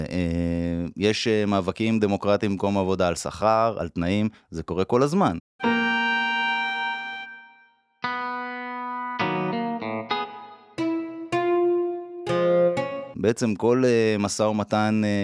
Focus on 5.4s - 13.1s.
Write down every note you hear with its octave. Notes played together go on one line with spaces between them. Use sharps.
A#3 G5 A#5
B3
D#3 F3 F#3 A#3 B3
A#3
A2
B3 G#4
E4
F4
F3 G#3
C#4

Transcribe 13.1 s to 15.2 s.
בעצם כל אה, משא ומתן